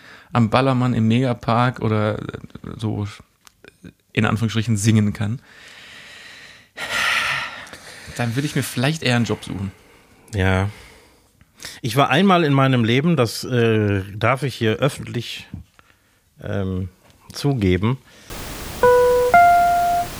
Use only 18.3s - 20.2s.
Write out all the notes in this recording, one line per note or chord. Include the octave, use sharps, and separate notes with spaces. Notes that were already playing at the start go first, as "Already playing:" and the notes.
B4
F5